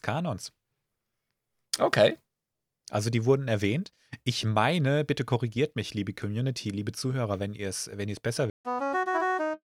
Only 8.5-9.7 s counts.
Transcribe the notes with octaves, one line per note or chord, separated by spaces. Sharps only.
B3
C#4
F#4
F#4
E4
F#4
D#4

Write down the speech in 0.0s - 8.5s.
Kanons. Okay. Also die wurden erwähnt. Ich meine, bitte korrigiert mich, liebe Community, liebe Zuhörer, wenn ihr es wenn ihr's besser